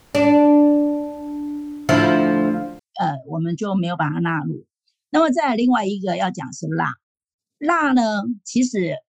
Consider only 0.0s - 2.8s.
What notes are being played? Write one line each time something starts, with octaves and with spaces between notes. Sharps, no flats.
D4
D2 F3 E4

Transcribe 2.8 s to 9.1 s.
呃，我们就没有把它纳入。那么再另外一个要讲是辣，辣呢，其实